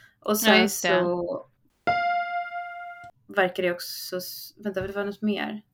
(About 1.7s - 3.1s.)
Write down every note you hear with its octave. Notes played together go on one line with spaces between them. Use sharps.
F5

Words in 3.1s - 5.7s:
verkar det också, vänta det var något mer.